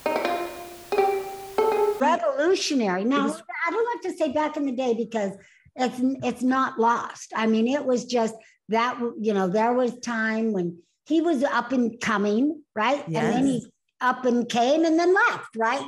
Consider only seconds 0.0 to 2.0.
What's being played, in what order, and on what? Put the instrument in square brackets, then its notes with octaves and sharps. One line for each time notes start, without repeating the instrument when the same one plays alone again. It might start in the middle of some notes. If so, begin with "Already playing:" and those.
[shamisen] D#4
E4
F4
G#4
G4
A4
G#4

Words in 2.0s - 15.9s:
revolutionary. now was, i don't like to say back in the day because it's it's not lost. I mean it was just that you know there was time when he was up and coming right? Yes. and then he up and came and then left right?